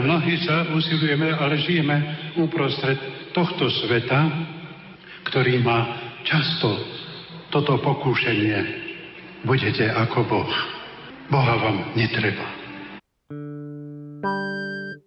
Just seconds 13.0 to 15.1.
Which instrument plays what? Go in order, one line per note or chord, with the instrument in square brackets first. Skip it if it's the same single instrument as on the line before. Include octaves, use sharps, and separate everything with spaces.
[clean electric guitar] D3
[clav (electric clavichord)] G3 [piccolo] G6